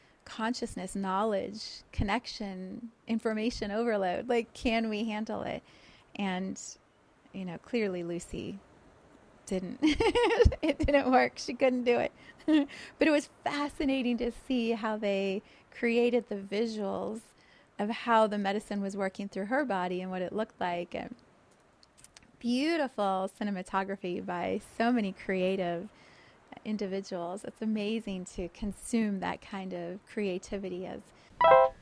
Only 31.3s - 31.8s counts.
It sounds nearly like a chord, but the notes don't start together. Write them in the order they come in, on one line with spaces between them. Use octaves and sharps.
B5 E5 G5 C5